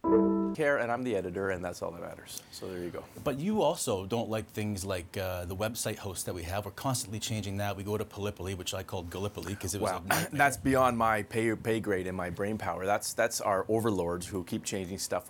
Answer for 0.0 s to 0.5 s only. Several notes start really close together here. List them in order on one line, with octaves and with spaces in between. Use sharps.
E4 G3 A4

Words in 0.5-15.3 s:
care, and I'm the editor, and that's all that matters. So there you go. But you also don't like things like uh, the website host that we have. We're constantly changing that. We go to Gallipoli, which I called Gallipoli because it was Wow, a that's beyond my pay pay grade and my brain power. That's that's our overlords who keep changing stuff